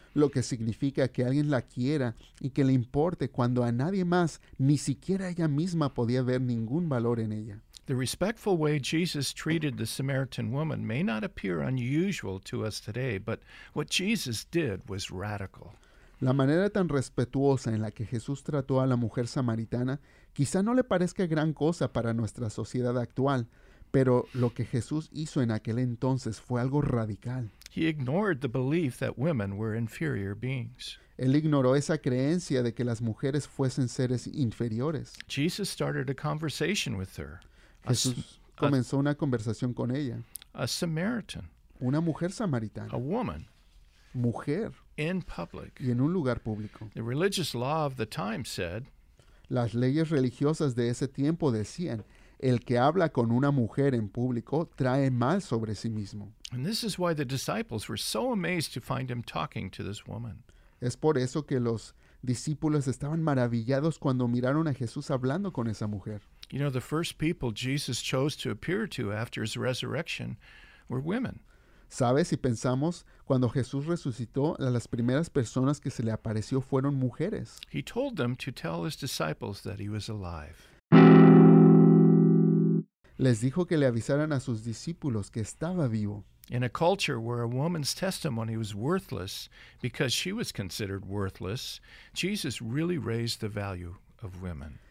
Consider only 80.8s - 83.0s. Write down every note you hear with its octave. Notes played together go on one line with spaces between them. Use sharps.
E3 G#3 C4 F#4 G4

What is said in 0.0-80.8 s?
Lo que significa que alguien la quiera y que le importe cuando a nadie más, ni siquiera ella misma podía ver ningún valor en ella. The respectful way Jesus treated the Samaritan woman may not appear unusual to us today, but what Jesus did was radical. La manera tan respetuosa en la que Jesús trató a la mujer samaritana quizá no le parezca gran cosa para nuestra sociedad actual, pero lo que Jesús hizo en aquel entonces fue algo radical. He ignored the belief that women were inferior beings. Él ignoró esa creencia de que las mujeres fuesen seres inferiores. Jesus started a conversation with her, a, Jesús comenzó una conversación con ella, a Samaritan, una mujer a samaritana, woman, mujer, in public. y en un lugar público. The religious law of the time said Las leyes religiosas de ese tiempo decían, el que habla con una mujer en público trae mal sobre sí mismo. And this is why the disciples were so amazed to find him talking to this woman. Es por eso que los discípulos estaban maravillados cuando miraron a Jesús hablando con esa mujer. You know, the first people Jesus chose to appear to after his resurrection were women. ¿Sabes? Si pensamos, cuando Jesús resucitó, las primeras personas que se le apareció fueron mujeres. He told them to tell his disciples that he was alive.